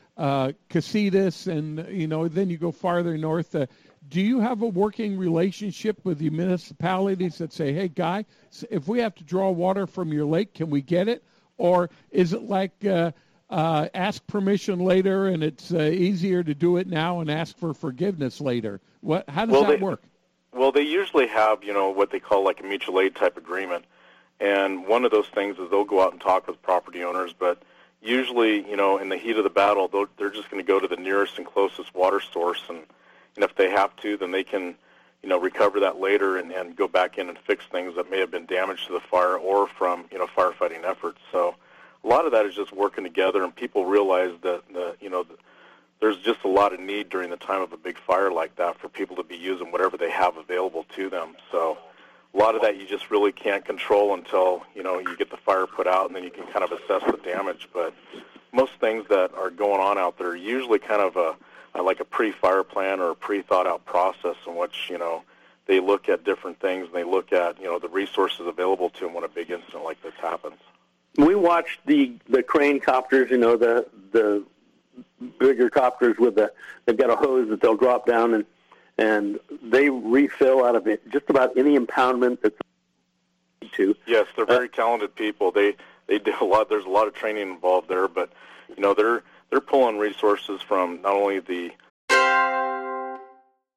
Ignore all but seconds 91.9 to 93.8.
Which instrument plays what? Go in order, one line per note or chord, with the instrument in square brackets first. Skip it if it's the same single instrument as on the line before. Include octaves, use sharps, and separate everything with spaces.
[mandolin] C4 G4 C5 F5